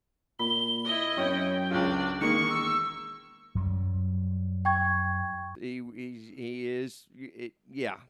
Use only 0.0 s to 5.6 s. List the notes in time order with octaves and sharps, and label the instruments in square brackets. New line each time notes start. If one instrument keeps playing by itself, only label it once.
[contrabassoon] A#2 [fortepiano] B5 [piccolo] G7
[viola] E4 D#5
[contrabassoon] F#2 [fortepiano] C#4 C#5 [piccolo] G5
[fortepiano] C#2 F4 [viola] D4 D5
[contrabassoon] E1 [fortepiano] D#3 G#3 A#3 [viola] C#6 [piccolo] C#7
[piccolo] E6
[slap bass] F#2 F#3 G3
[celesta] G5 C#6 G#6